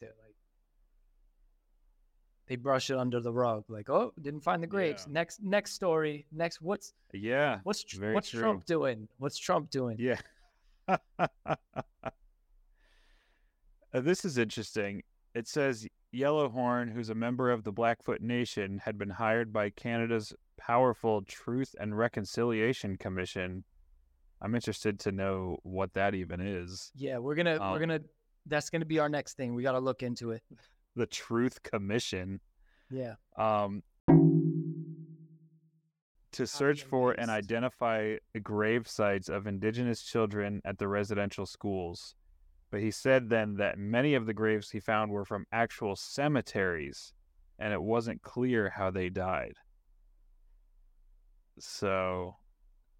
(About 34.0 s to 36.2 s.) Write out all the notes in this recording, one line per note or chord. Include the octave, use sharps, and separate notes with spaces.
D#3 E3 C#4 E4 F#4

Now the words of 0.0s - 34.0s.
They're like, they brush it under the rug. Like, oh, didn't find the grapes. Yeah. Next, next story. Next, what's Yeah. what's what's true. Trump doing? What's Trump doing? Yeah. Uh, this is interesting. It says Yellowhorn, who's a member of the Blackfoot Nation, had been hired by Canada's powerful Truth and Reconciliation Commission. I'm interested to know what that even is. Yeah, we're gonna we're Um, gonna. That's gonna be our next thing. We got to look into it. The Truth Commission. Yeah. Um,